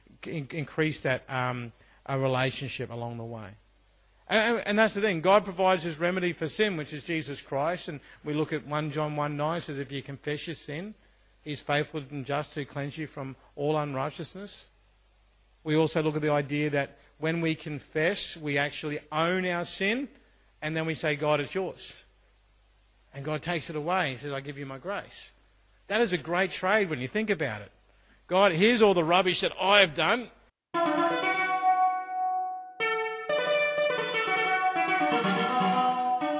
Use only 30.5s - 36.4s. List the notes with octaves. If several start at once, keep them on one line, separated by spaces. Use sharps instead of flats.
E4
D4
E4
B4
F#4
F#4
A4
D5
B4
D5
D5
B4
A4
B4
A4
F#4
A4
F#4
E4
F#4
D4
A3
F#3
A3
B3
F#3
B3
D4